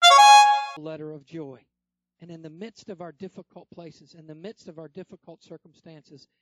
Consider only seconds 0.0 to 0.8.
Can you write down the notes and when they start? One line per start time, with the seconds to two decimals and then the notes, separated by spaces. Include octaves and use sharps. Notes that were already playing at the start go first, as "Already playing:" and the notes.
0.03 F5
0.11 C#5
0.18 G#5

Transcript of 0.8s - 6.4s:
letter of joy. And in the midst of our difficult places, in the midst of our difficult circumstances,